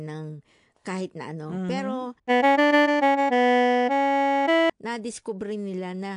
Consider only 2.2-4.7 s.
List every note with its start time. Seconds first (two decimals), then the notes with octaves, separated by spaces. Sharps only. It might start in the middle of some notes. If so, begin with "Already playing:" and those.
2.28 B3
2.43 C#4
2.58 D4
2.72 D4
2.87 D4
3.01 C#4
3.16 C#4
3.31 B3
3.89 C#4
4.48 E4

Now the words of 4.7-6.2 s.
na-discover nila na